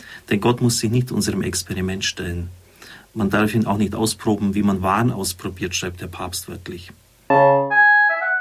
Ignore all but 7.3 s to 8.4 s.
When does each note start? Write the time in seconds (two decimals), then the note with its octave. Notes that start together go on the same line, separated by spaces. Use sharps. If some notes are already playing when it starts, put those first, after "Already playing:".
Already playing: C#3 A5
7.71 G#5
8.10 E5
8.21 F#5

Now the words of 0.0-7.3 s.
Denn Gott muss sich nicht unserem Experiment stellen. Man darf ihn auch nicht ausproben, wie man Waren ausprobiert, schreibt der Papst wörtlich.